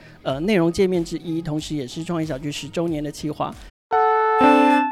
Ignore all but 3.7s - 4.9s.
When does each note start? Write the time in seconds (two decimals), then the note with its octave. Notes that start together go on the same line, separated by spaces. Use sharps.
3.93 A4 F#5
4.41 C4 D4 A5